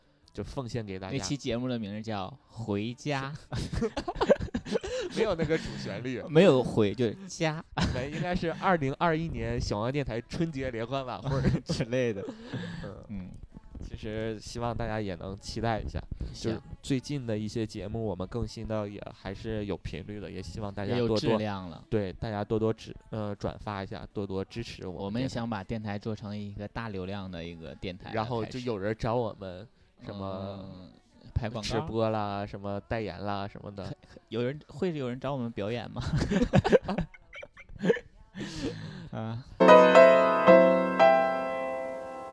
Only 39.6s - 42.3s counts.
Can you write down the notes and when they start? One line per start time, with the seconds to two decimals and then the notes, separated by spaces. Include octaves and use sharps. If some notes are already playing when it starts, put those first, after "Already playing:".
Already playing: F#3 C4 E4 A4 C5
39.68 B4 D#5
39.95 C5 E5
40.47 F#3 C4 E4 C5 E5
41.00 E5 G5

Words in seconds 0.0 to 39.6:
就奉献给大家。那期节目的名字叫《回家没有那个主旋律》，， 没有回就是家没应该是二零二一年小王电台春节联欢晚会。之类的。嗯，嗯，其实希望大家也能期待一下，就是，最近的一些节目我们更新的也还是有频率的，也希望大家也有质多多量了。对大家多多支呃转发一下，多多支持我们我们也想把电台做成一个大流量的一个电台，然后就有人找我们什么。嗯拍广告，直播啦，什么代言啦，什么的，有人会有人找我们表演吗？啊，